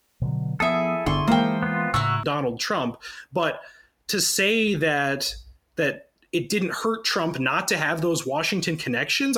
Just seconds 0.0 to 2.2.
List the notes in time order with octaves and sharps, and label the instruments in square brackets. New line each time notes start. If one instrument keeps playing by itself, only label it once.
[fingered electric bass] B2 D3 F#3
[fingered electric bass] F3 B3 [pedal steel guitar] E4 G#4 A4 [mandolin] E5 D#6
[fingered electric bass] G1 G2 B3 [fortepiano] D3 [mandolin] C6 C#6
[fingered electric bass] E3 G#3 [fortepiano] A#3 [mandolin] C5 G5
[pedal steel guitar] B3 F4
[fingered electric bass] A2 C#3 [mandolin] E4 A#5 C#6 [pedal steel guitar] F#4 E6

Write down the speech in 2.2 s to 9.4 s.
Donald Trump. But to say that that it didn't hurt Trump not to have those Washington connections,